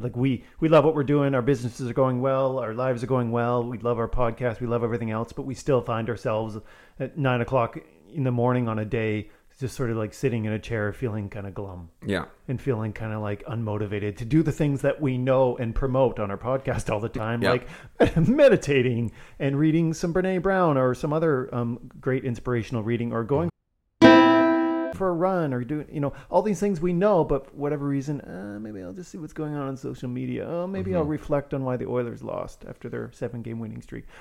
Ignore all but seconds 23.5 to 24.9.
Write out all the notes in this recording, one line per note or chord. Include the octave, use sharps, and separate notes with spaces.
C4 E4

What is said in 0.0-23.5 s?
Like we we love what we're doing. Our businesses are going well. Our lives are going well. We love our podcast. We love everything else. But we still find ourselves at nine o'clock in the morning on a day just sort of like sitting in a chair feeling kind of glum Yeah. and feeling kind of like unmotivated to do the things that we know and promote on our podcast all the time, Yeah. like meditating and reading some Brene Brown or some other um, great inspirational reading, or going